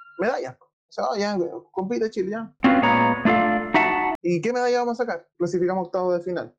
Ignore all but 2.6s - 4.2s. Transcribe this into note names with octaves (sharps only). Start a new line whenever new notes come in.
C4 C#4 F4 F#4 B4 F5
A#2 G#3 B3 C#5 A#5
A3 D4 F4 A4 F5
D#4 F#4 E5 F#5 A5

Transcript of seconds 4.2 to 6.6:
¿Y qué medalla vamos a sacar? Clasificamos octavo de final.